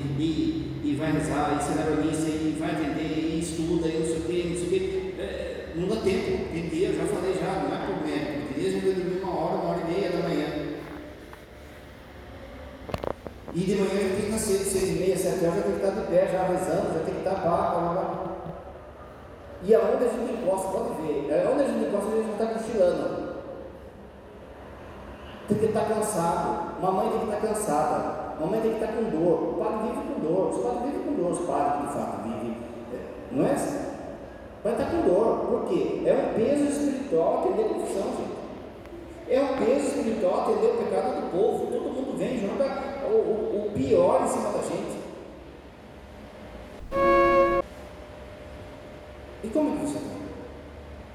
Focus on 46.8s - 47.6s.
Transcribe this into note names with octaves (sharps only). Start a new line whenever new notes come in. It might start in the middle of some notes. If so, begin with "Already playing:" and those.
F4 C#5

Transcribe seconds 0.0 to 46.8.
e e vai rezar, e celebra missa, e vai vender, e estuda, e não sei o que, não sei o que. É, não dá tempo. Tem dia, já falei já, não é mérito. Tem dias eu dormir uma hora, uma hora e meia da manhã. E de manhã já tem que seis e meia, sete horas, já tem que estar de pé, já rezando, já tem que estar pá, pá, pá. E aonde a gente encosta, pode ver, aonde a gente encosta, a gente não está cochilando. Tem que estar cansado, mamãe tem que estar cansada, mamãe tem que estar com dor, o padre vive com dor, os padres vivem com dor, os padres de fato vivem, é, não é assim? Vai estar com dor, por quê? É um peso espiritual atender a confissão, gente. É um peso espiritual atender o pecado do povo. Todo mundo vem, joga o, o, o pior em cima da gente.